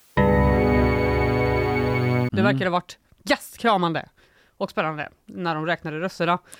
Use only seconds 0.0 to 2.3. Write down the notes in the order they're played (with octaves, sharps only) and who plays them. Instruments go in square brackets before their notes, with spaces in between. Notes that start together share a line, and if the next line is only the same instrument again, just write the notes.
[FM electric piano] C#2 B5 A#6 [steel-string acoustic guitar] G2 [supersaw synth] B2 C#7 [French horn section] B3 G#4